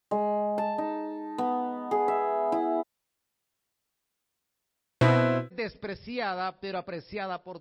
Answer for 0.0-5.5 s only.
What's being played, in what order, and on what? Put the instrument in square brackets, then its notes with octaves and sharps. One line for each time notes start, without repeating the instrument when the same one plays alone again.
[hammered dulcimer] G#3
A5
D#4
B3
G#4
E5
E4
[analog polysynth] B2 [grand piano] C4 E4 B4